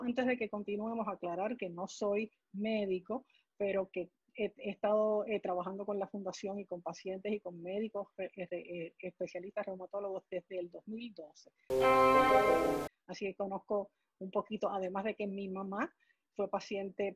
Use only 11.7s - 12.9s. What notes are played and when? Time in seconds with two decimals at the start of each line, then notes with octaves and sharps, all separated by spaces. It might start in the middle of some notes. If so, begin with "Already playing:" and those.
Already playing: C3
11.81 C4
12.14 D3
12.30 G#3
12.47 E3
12.63 D3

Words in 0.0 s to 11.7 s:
antes de que continuemos, aclarar que no soy médico, pero que he, estado eh, trabajando con la fundación y con pacientes y con médicos eh, especialistas reumatólogos desde el 2012.